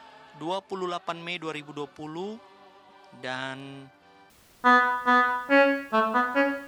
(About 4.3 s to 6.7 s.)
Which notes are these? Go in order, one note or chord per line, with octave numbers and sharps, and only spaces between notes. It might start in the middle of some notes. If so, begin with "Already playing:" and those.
B3
B3
C#4
A3
B3
C#4